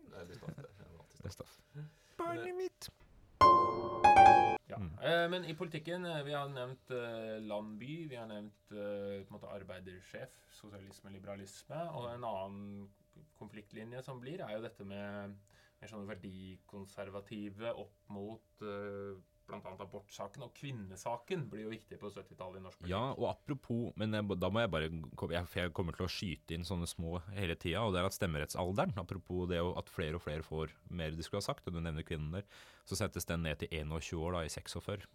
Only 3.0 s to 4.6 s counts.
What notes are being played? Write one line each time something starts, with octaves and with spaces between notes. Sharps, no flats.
C6
G#5
G5
G#5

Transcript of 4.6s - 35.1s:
Ja. Eh, men i politikken eh, Vi har nevnt eh, Landby, vi har nevnt eh, på en måte arbeidersjef, sosialisme, liberalisme. Og en annen konfliktlinje som blir, er jo dette med mer sånne verdikonservative opp mot eh, bl.a. abortsaken. Og kvinnesaken blir jo viktig på 70-tallet i norsk politikk. Ja, og apropos Men jeg, da må jeg bare jeg, jeg kommer til å skyte inn sånne små hele tida, og det er at stemmerettsalderen Apropos det at flere og flere får mer de skulle ha sagt, og du nevner kvinnen der, så settes den ned til 21 år da i 46.